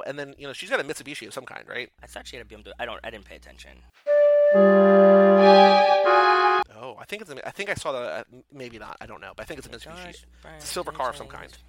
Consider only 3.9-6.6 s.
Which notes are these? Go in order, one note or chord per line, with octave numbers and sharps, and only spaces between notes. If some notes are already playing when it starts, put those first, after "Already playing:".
D5
G3 F4 G#4
G4 G5 G#5
F4 F#4 G#4 G#5